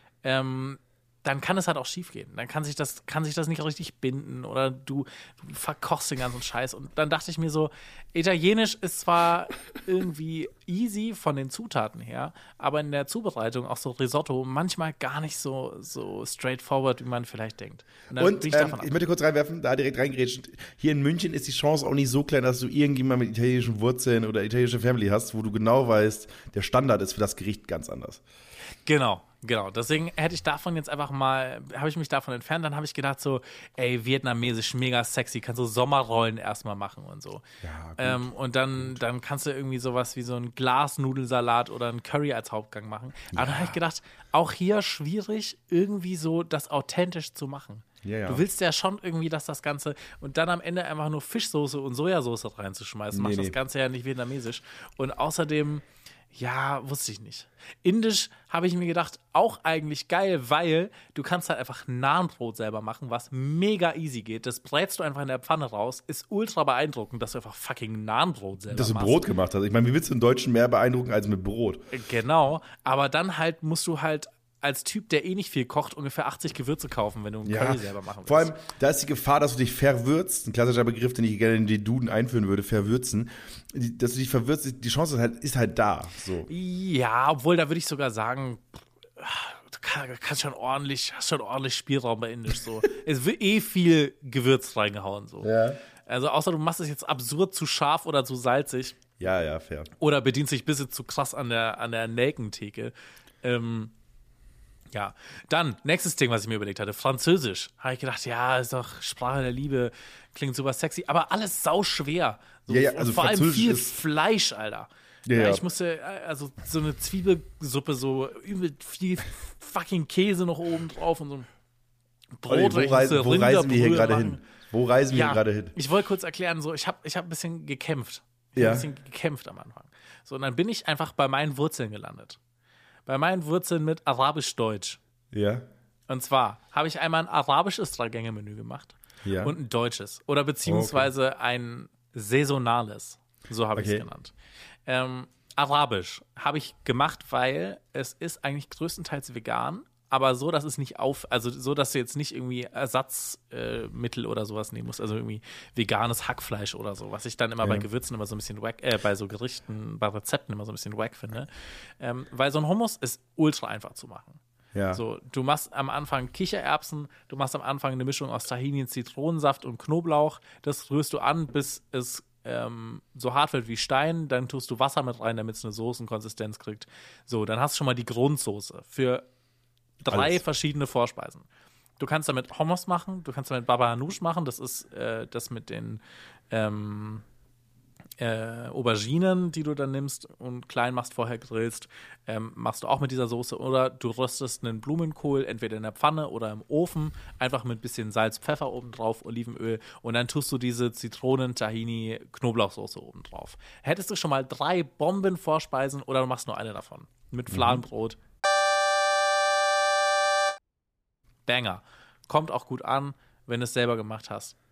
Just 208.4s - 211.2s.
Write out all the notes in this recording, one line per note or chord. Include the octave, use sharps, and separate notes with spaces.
D5 G5